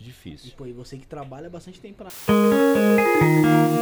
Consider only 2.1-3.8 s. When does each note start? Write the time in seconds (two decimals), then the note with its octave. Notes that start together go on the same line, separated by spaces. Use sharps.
2.28 G#3 A#4
2.44 A#4
2.52 C#4
2.60 A#4
2.75 G#3 C5
2.90 A#4
2.98 G#4
3.05 F4
3.15 D#4
3.21 D#3 F4
3.36 D#4
3.44 A#3
3.52 F4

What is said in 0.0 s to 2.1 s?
E, difícil. pô, e você que trabalha bastante tempo na